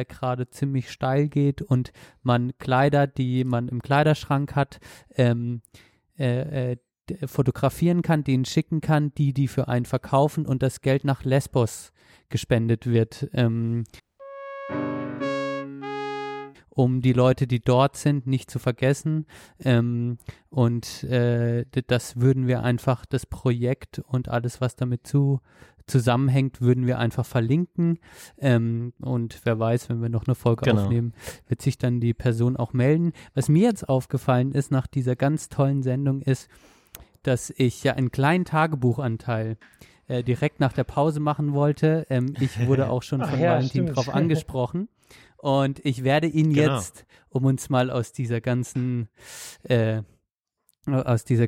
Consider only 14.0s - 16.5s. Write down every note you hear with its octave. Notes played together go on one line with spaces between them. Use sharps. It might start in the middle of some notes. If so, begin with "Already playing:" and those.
C#5
G2 B2 D3
C#3 C#5
G#4